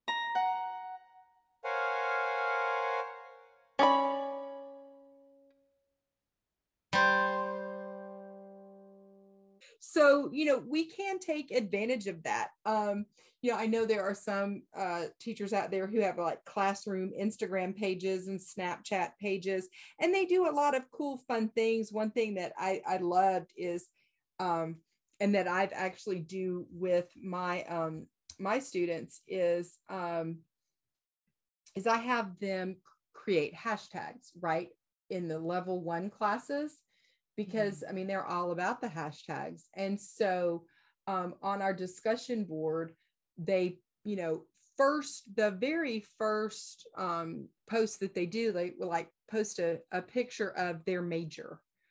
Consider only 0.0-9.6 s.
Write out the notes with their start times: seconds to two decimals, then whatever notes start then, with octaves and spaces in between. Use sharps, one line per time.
0.08 A#5
0.35 F#5
1.64 A#4 C5 C#5 F5 F#5 G#5
3.79 C#4 D5 D#5 B5
6.93 G3 C5